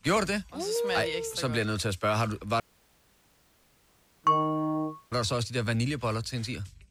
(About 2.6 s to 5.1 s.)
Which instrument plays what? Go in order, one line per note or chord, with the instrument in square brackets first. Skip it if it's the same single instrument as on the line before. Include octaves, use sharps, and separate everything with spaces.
[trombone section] D#3 [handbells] C#6